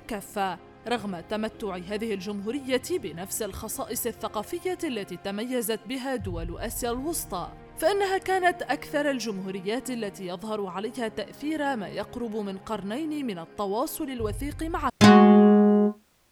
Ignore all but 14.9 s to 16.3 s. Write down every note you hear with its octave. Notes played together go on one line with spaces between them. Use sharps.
G#3 F#4